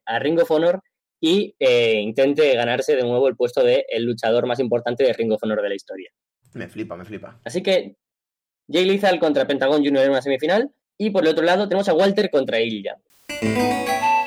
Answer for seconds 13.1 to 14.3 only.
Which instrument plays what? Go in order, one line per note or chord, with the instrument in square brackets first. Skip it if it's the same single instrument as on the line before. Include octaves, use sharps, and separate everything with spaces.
[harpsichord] D4
A2 C3
B3 D#4
C#4
[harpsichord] C#5 E5 [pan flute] G5
[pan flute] A5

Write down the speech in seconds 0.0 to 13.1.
a Ring of Honor y eh, intente ganarse de nuevo el puesto de el luchador más importante de Ring of Honor de la historia. Me flipa, me flipa. Así que Jay Lethal contra Pentagon Jr. en una semifinal. Y por el otro lado tenemos a Walter contra Ilya.